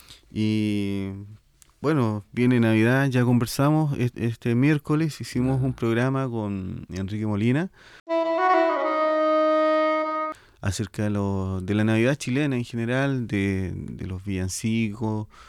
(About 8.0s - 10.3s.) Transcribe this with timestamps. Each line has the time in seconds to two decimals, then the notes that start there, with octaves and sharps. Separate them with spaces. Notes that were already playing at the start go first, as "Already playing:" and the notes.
8.09 E4
8.24 E4
8.39 F#4
8.49 F#4
8.54 E4
8.69 D#4
8.77 C#4
8.84 D#4
10.04 D#4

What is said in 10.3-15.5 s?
acerca de, lo, de la Navidad chilena en general, de, de los villancicos,